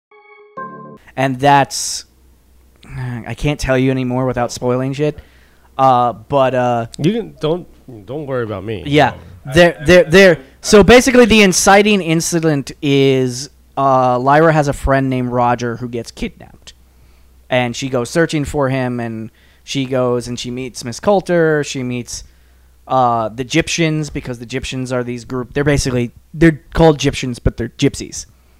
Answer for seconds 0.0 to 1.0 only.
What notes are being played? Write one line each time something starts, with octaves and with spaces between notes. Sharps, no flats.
G#4 C#6
D3 F#3 A3 C5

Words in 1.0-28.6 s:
and that's I can't tell you anymore without spoiling shit. Uh, but uh, You can don't don't worry about me. yeah, there, there, there. So basically, the inciting incident is uh, Lyra has a friend named Roger who gets kidnapped, and she goes searching for him, and she goes and she meets Miss Coulter. She meets uh, the Egyptians because the Egyptians are these group. They're basically they're called Egyptians, but they're gypsies.